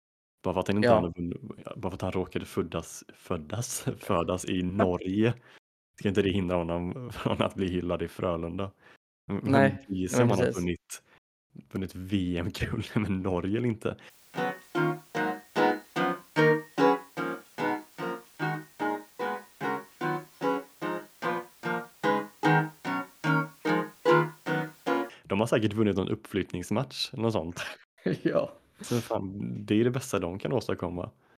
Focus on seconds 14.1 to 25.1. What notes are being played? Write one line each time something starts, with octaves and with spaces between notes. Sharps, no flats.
F2 C#3 F#3 B3
D#3 A#3 C#4 F4
G#2 F#3 A#3
A#2 G#3 B3 D#4
F#2 F3 B3
D#3 A#3 D#4 A#4
F#3 C#4 G#4 B4
G#2 F3 A#3 C#4
B2 G#3 B3 D#4
F#2 F3 A#3
D#3 G#3 D#4 F#4
A#2 G#3 D#4 G#4
A#2 G#3 B3 F#4 B4
C#3 G#3 C#4 F#4 A#4
D#3 F#3 B3 F4
F#3 C#4 G#4 B4
G#2 F3 G#3 D#4
A#2 F3 B3 F4 B4
A#2 F3 A#3
C#3 G#3 D#4 G#4 B4
D#3 G#3 B3 D#4 G#4
B2 F#3 C#4
D#3 A#3 C#4
F3 G#3 D#4 A#4
D#3 A#3 F4 G#4 B4
F#2 D#3 F#3 B3
B2 A#3 C#4 F4 B4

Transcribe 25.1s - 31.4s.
De har säkert vunnit någon uppflyttningsmatch eller något sånt. ja. Så fan, det är det bästa de kan åstadkomma.